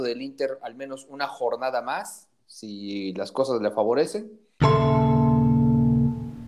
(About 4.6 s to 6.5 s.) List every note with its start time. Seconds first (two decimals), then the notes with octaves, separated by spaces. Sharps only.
4.62 D#2 A#2 C#3 A4 E5 C6